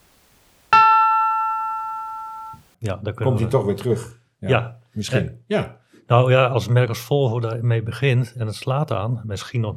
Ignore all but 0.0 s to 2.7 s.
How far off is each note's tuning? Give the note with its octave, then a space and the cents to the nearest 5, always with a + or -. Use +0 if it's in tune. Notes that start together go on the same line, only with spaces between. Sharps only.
A5 +0 E6 +35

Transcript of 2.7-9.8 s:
Ja, daar kunnen Komt die toch weer terug? Ja. Misschien. Ja. Nou ja, als een merk als Volvo daarmee begint en het slaat aan, misschien nog